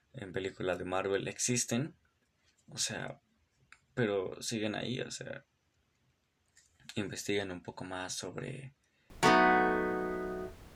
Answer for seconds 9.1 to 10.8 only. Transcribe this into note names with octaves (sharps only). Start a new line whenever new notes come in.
F#3 A3 B3 D#4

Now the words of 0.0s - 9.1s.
en películas de Marvel existen, o sea, pero siguen ahí, o sea, investiguen un poco más sobre